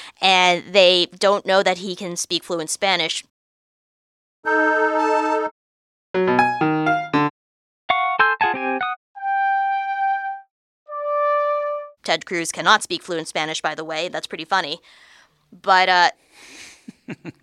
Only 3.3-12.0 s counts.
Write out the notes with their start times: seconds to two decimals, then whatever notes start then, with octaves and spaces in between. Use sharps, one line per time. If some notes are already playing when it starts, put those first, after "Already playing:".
4.46 D#4 A4 G6
4.98 A5
6.14 F#3
6.27 B2
6.39 G#5
6.61 D#3
6.86 F5
7.13 D3
7.90 F5 F#5 C#6
8.19 A4 G#5 C6 E6 G6
8.41 F4 G#4 F#5 G#5 A5
8.54 C4 G4 G#5
8.81 F#5 D#6
9.18 G5
10.89 D5